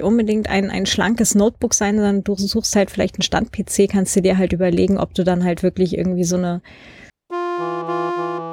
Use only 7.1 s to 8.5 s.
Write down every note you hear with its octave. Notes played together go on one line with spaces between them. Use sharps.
F4
E3
F4
E3